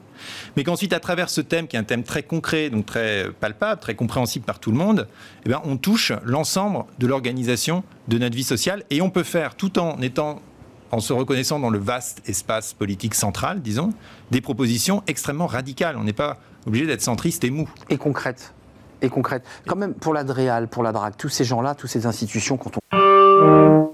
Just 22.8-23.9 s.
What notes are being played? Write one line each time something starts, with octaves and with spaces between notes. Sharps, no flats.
G3
D#3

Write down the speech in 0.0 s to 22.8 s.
mais qu'ensuite, à travers ce thème, qui est un thème très concret, donc très palpable, très compréhensible par tout le monde, eh on touche l'ensemble de l'organisation de notre vie sociale et on peut faire, tout en étant en se reconnaissant dans le vaste espace politique central, disons, des propositions extrêmement radicales. On n'est pas obligé d'être centriste et mou. Et concrète et concrète. Quand même, pour l'Adréal, pour la DRAC, tous ces gens-là, toutes ces institutions, quand on